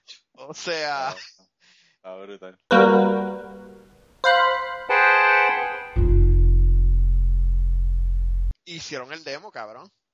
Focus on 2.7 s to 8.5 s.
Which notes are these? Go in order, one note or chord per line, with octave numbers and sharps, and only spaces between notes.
G3 A#3 F#4 A#4 B4
C5 F5 B5 F#6
G#4 B4 C5 F#5 G5 A5
F1 F4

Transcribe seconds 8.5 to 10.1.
hicieron el demo, cabrón.